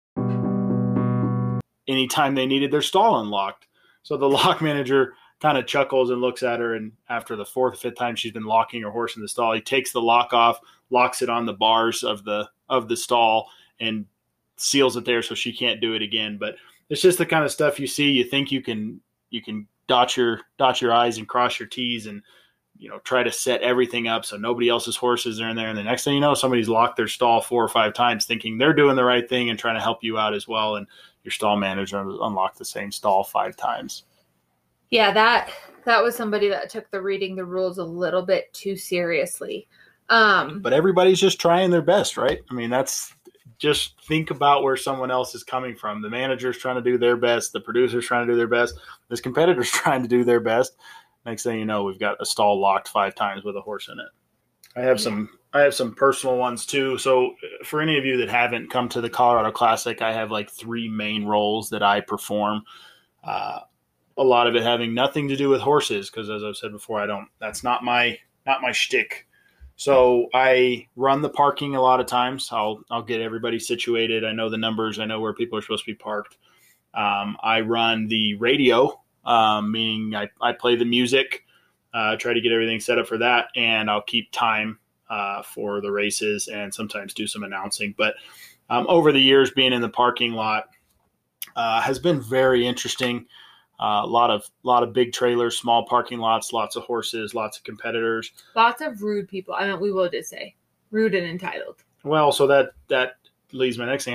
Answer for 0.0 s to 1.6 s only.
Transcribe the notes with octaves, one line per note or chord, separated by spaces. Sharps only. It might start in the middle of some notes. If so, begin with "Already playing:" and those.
B2 G3
B2 G3
B2
B2
B2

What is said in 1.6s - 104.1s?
anytime they needed their stall unlocked. So the lock manager kind of chuckles and looks at her, and after the fourth, fifth time she's been locking her horse in the stall, he takes the lock off, locks it on the bars of the of the stall, and seals it there so she can't do it again. But it's just the kind of stuff you see. You think you can you can dot your dot your i's and cross your t's and you know try to set everything up so nobody else's horses are in there and the next thing you know somebody's locked their stall four or five times thinking they're doing the right thing and trying to help you out as well and your stall manager unlocked the same stall five times Yeah, that that was somebody that took the reading the rules a little bit too seriously. Um but everybody's just trying their best right? I mean that's just think about where someone else is coming from. The manager's trying to do their best the producer's trying to do their best this competitor's trying to do their best. Next thing you know we've got a stall locked five times with a horse in it. I have some i have some personal ones too. So uh, for any of you that haven't come to the colorado classic i have like three main roles that i perform. Uh, a lot of it having nothing to do with horses because as i've said before i don't that's not my not my shtick so I run the parking a lot of times. I'll I'll get everybody situated. I know the numbers. I know where people are supposed to be parked. Um, I run the radio, um, meaning I, I play the music, uh, try to get everything set up for that, and I'll keep time uh, for the races and sometimes do some announcing. But um, over the years, being in the parking lot uh, has been very interesting. Uh, a lot of lot of big trailers, small parking lots, lots of horses, lots of competitors. lots of rude people. I mean we will just say rude and entitled. Well, so that that leads my next thing.